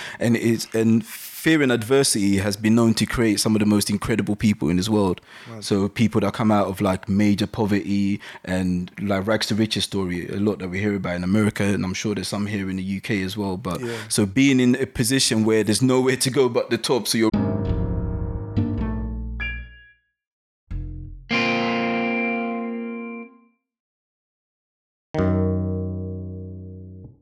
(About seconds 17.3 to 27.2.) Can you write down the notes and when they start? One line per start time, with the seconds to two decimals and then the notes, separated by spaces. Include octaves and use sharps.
17.33 G#1 F#2 C3 G#3 C4 D4
17.65 D1 A#1 F2
18.56 G2 A#3 D4
18.77 A#1 A3
19.40 G#6 D7 F7
20.71 F1
21.31 A#3 C4 F4
25.14 F#2 D#3